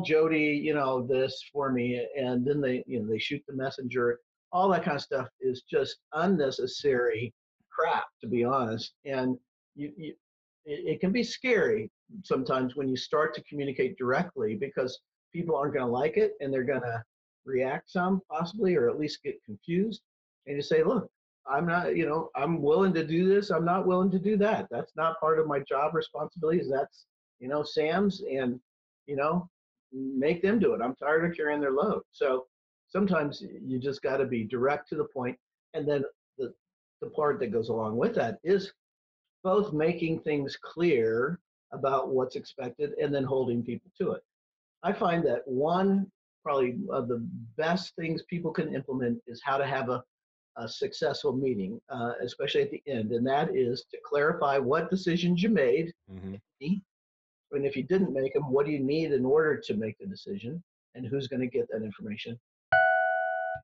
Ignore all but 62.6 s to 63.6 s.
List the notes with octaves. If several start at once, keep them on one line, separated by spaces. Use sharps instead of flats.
E5 F#5 F#6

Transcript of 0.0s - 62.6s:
jody you know this for me and then they you know they shoot the messenger all that kind of stuff is just unnecessary crap to be honest and you, you it, it can be scary sometimes when you start to communicate directly because people aren't going to like it and they're going to react some possibly or at least get confused and you say look i'm not you know i'm willing to do this i'm not willing to do that that's not part of my job responsibilities that's you know, Sam's and, you know, make them do it. I'm tired of carrying their load. So sometimes you just got to be direct to the point. And then the, the part that goes along with that is both making things clear about what's expected and then holding people to it. I find that one probably of the best things people can implement is how to have a, a successful meeting, uh, especially at the end, and that is to clarify what decisions you made, mm-hmm. And if you didn't make them, what do you need in order to make the decision? And who's going to get that information?